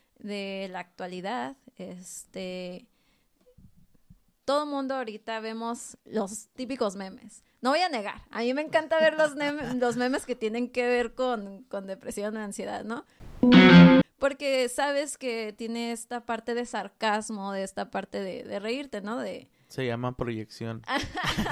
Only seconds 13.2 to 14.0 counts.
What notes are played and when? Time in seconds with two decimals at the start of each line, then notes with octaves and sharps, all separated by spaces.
13.43 B3
13.54 F#3 C4
13.70 F3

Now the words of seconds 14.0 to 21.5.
Porque sabes que tiene esta parte de sarcasmo, de esta parte de, de reírte, ¿no? De... Se llama proyección.